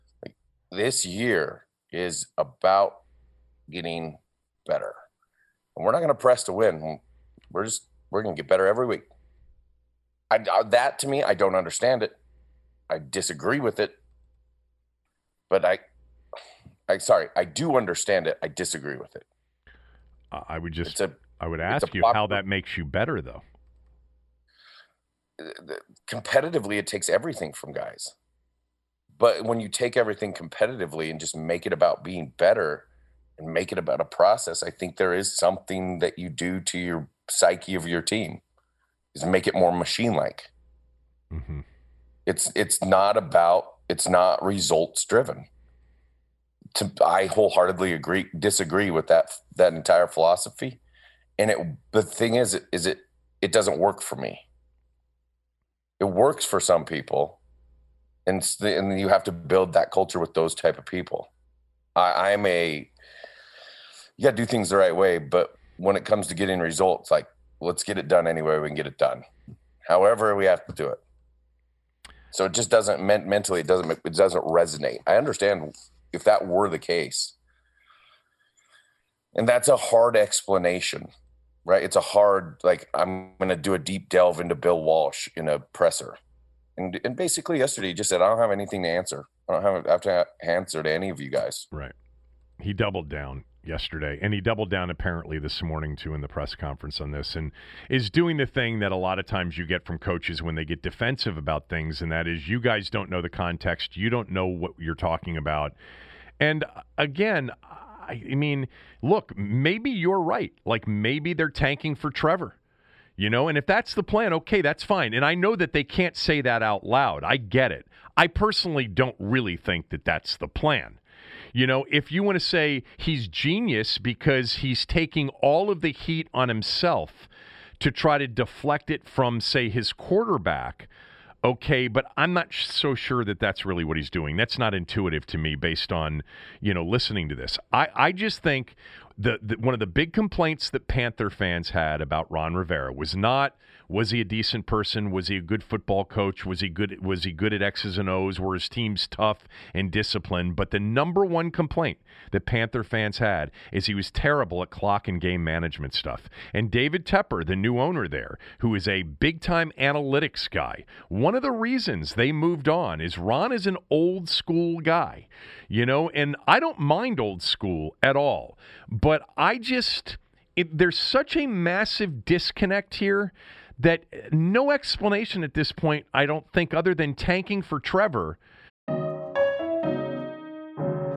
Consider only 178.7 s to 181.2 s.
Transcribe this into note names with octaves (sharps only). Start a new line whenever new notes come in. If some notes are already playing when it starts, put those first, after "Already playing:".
F#2 D#3 F#3 D#5
C#5
E4
E2 C#3 F#3 D#4
D#2 C#3 F#3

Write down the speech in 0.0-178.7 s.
like this year is about getting better, and we're not going to press to win we're just we're gonna get better every week. I, that to me, I don't understand it. I disagree with it, but I, I sorry, I do understand it. I disagree with it. I would just, a, I would ask you how that makes you better, though. Competitively, it takes everything from guys. But when you take everything competitively and just make it about being better and make it about a process, I think there is something that you do to your psyche of your team is make it more machine like. Mm-hmm. It's it's not about it's not results driven. To, I wholeheartedly agree disagree with that that entire philosophy, and it the thing is is it it doesn't work for me. It works for some people, and and you have to build that culture with those type of people. I, I'm a you got to do things the right way, but when it comes to getting results, like let's get it done anywhere we can get it done, however we have to do it. So it just doesn't mentally it doesn't it doesn't resonate. I understand if that were the case, and that's a hard explanation, right? It's a hard like I'm going to do a deep delve into Bill Walsh in a presser, and and basically yesterday he just said I don't have anything to answer. I don't have, have to answer to any of you guys. Right. He doubled down yesterday, and he doubled down apparently this morning too in the press conference on this, and is doing the thing that a lot of times you get from coaches when they get defensive about things, and that is you guys don't know the context, you don't know what you're talking about, and uh, again. I mean, look, maybe you're right. Like maybe they're tanking for Trevor. You know, and if that's the plan, okay, that's fine. And I know that they can't say that out loud. I get it. I personally don't really think that that's the plan. You know, if you want to say he's genius because he's taking all of the heat on himself to try to deflect it from, say, his quarterback. Okay, but I'm not so sure that that's really what he's doing. That's not intuitive to me based on, you know, listening to this. I, I just think the, the one of the big complaints that Panther fans had about Ron Rivera was not was he a decent person? Was he a good football coach? Was he good? Was he good at X's and O's? Were his teams tough and disciplined? But the number one complaint that Panther fans had is he was terrible at clock and game management stuff. And David Tepper, the new owner there, who is a big time analytics guy, one of the reasons they moved on is Ron is an old school guy, you know, and I don't mind old school at all, but I just. It, there's such a massive disconnect here that no explanation at this point, I don't think, other than tanking for Trevor,